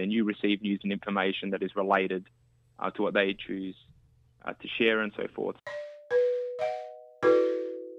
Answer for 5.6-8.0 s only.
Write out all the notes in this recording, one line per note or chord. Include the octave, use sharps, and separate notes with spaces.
D5
B4
D#5 F#5
E4 F#4 A4 B4 D5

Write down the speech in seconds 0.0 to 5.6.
then you receive news and information that is related uh, to what they choose uh, to share and so forth.